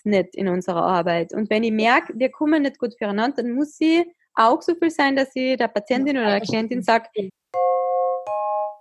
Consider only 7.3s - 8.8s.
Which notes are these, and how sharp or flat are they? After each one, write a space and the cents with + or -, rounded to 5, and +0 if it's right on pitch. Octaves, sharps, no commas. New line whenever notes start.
C5 +0 F5 +45 C#6 -35
D#5 +0 G#5 +0 C6 +40